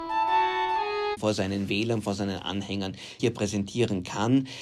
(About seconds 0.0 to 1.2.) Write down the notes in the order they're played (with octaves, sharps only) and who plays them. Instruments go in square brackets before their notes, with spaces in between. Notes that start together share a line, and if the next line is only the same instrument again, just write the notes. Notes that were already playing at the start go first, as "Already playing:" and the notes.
Already playing: [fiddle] E4
[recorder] A5
[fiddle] F#4 [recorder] A5
[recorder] A5
[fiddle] G#4 [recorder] G#5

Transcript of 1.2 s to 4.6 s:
vor seinen Wählern, vor seinen Anhängern hier präsentieren kann.